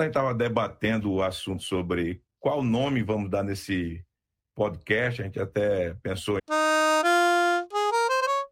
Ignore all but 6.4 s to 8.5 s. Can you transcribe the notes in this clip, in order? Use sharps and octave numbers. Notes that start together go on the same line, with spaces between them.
D#4
F4
G#4
A#4
C5
C5
C#5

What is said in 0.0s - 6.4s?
gente estava debatendo o assunto sobre qual nome vamos dar nesse podcast, a gente até pensou